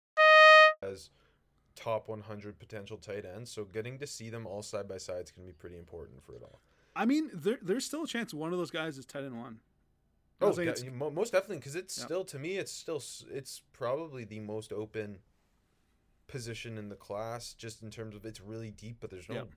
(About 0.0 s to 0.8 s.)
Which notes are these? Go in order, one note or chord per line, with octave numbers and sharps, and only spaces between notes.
D#5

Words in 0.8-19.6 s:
as top 100 potential tight ends. So getting to see them all side by side is gonna be pretty important for it all. I mean, there, there's still a chance one of those guys is tight end one. Oh, de- most definitely, because it's Yeah. still to me, it's still it's probably the most open position in the class, just in terms of it's really deep, but there's no Yeah.